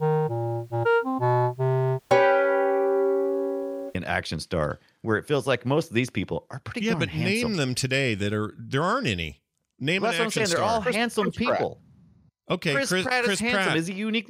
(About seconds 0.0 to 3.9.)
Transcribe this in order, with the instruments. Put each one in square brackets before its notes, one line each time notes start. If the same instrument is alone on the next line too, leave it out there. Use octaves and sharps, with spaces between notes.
[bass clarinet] D#3
A#2
A#2
A#4
C4
B2
C3
[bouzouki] C#4 G4 B4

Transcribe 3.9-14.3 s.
an action star, where it feels like most of these people are pretty yeah, but handsome. name them today that are there aren't any. Name Well, an that's what I'm action saying. They're all star. handsome Chris Pratt. people. okay, Chris, Chris, Pratt Chris is handsome. Pratt. Is he unique